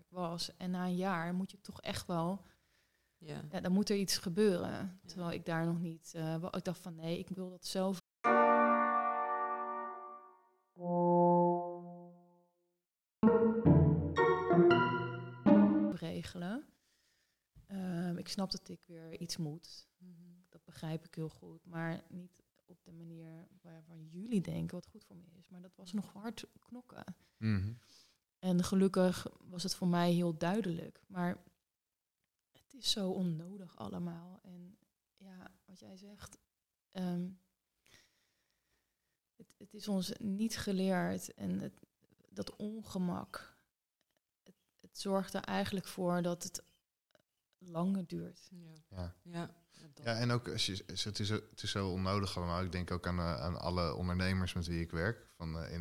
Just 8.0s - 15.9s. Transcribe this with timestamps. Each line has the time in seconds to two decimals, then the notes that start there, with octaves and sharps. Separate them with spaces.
8.24 A#3 D4 F#4
10.79 F3
13.23 A3 A#4
13.65 F2 D3 E3
14.16 F#4 A#4 C#6 A#6
14.50 F3 F4
14.70 B2 B5 F6
15.46 G#3 D4 D#4